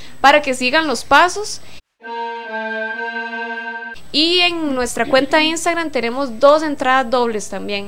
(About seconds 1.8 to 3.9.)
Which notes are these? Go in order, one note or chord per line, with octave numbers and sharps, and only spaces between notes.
A#3 G6
A3
A#3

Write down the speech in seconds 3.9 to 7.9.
y en nuestra cuenta de Instagram tenemos dos entradas dobles también.